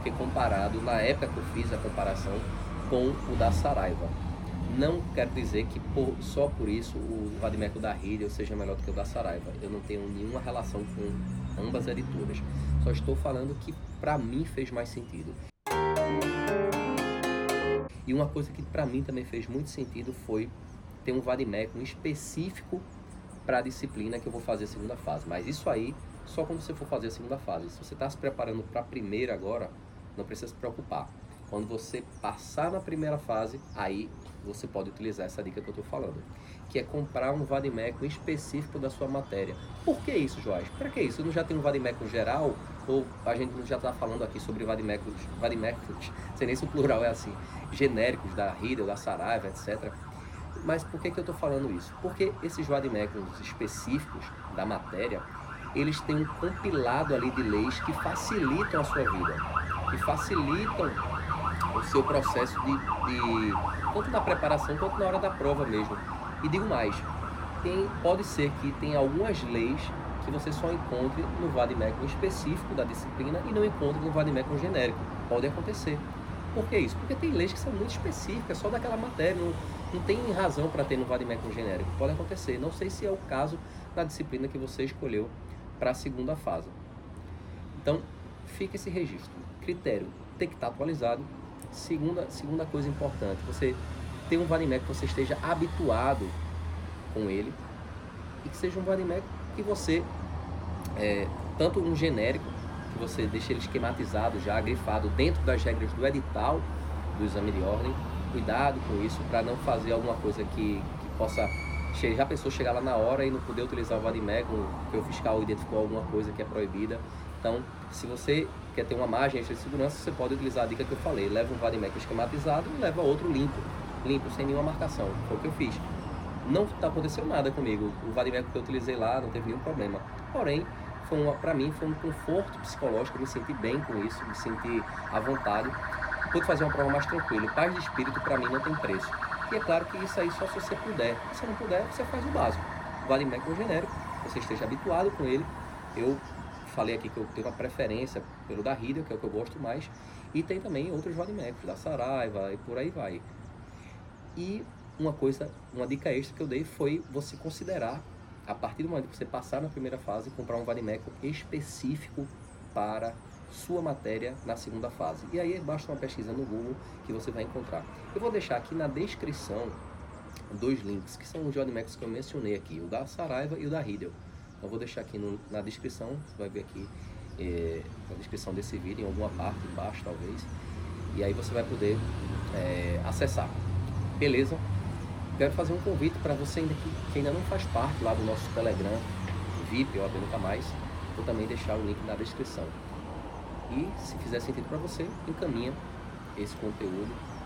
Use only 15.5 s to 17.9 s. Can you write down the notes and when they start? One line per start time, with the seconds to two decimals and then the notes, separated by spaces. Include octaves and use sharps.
15.67 G#4
15.70 D#2 G4 A#4
15.96 D#4 G4
16.09 D3
16.21 D4 F4
16.47 G3 G#3
16.72 A#3 D4
16.85 C4
16.97 F4 G#4
17.23 C4 F4 G#4
17.49 F4 G#4
17.61 D#2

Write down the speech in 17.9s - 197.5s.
E uma coisa que para mim também fez muito sentido foi ter um Vadimeco específico para a disciplina que eu vou fazer a segunda fase. Mas isso aí só quando você for fazer a segunda fase. Se você está se preparando para a primeira agora, não precisa se preocupar. Quando você passar na primeira fase, aí você pode utilizar essa dica que eu estou falando, que é comprar um vadimeco específico da sua matéria. Por que isso, Joás? Para que isso? Não já tem um vadimeco geral? Ou a gente já está falando aqui sobre vadimecos, vadimecos, sei nem se o plural é assim, genéricos da Riedel, da Saraiva, etc. Mas por que, que eu estou falando isso? Porque esses vadimecos específicos da matéria, eles têm um compilado ali de leis que facilitam a sua vida, que facilitam seu processo de, de tanto na preparação quanto na hora da prova mesmo. E digo mais, tem, pode ser que tenha algumas leis que você só encontre no vademecum específico da disciplina e não encontre no vademecum genérico. Pode acontecer. Por que isso? Porque tem leis que são muito específicas, só daquela matéria, não, não tem razão para ter no vademecum genérico. Pode acontecer. Não sei se é o caso da disciplina que você escolheu para a segunda fase. Então, fica esse registro. Critério tem que estar atualizado. Segunda, segunda coisa importante, você tem um Vadimec que você esteja habituado com ele e que seja um Vadimec que você, é, tanto um genérico, que você deixe ele esquematizado já, grifado dentro das regras do edital do exame de ordem. Cuidado com isso para não fazer alguma coisa que, que possa já pensou chegar lá na hora e não poder utilizar o Vadimec, porque o fiscal identificou alguma coisa que é proibida. Então, se você quer ter uma margem de segurança, você pode utilizar a dica que eu falei. Leva um Vadimec esquematizado e leva outro limpo, limpo, sem nenhuma marcação. Foi o que eu fiz. Não está acontecendo nada comigo. O Vadimec que eu utilizei lá não teve nenhum problema. Porém, para mim foi um conforto psicológico, eu me senti bem com isso, me senti à vontade. Pude fazer uma prova mais tranquila. Paz de espírito para mim não tem preço. E é claro que isso aí só se você puder. Se não puder, você faz o básico. Vale Mac é genérico, você esteja habituado com ele. Eu falei aqui que eu tenho uma preferência pelo da Riedel, que é o que eu gosto mais. E tem também outros Vadimecos, da Saraiva e por aí vai. E uma coisa, uma dica extra que eu dei foi você considerar, a partir do momento que você passar na primeira fase, comprar um Vadimeco específico para sua matéria na segunda fase. E aí basta uma pesquisa no Google que você vai encontrar. Eu vou deixar aqui na descrição dois links, que são os Jodimex que eu mencionei aqui, o da Saraiva e o da Riedel. Eu vou deixar aqui no, na descrição, você vai ver aqui é, na descrição desse vídeo, em alguma parte embaixo talvez. E aí você vai poder é, acessar. Beleza? Quero fazer um convite para você ainda que, que, ainda não faz parte lá do nosso Telegram VIP, ó, nunca mais. Vou também deixar o link na descrição. E se fizer sentido para você, encaminha esse conteúdo